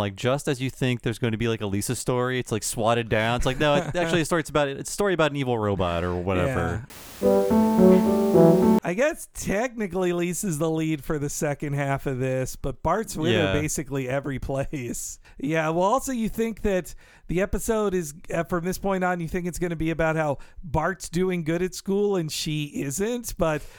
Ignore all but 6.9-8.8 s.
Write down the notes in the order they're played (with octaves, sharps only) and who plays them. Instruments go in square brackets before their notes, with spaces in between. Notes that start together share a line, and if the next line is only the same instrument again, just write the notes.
[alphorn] G3 [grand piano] B3
[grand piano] A3
[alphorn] F#3 [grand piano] A3
[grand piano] G3
[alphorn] E3 [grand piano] F#3
[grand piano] A3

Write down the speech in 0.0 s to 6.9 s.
Like, just as you think there's going to be like a Lisa story, it's like swatted down. It's like, no, it, actually, a story, it's, about, it's a story about an evil robot or whatever.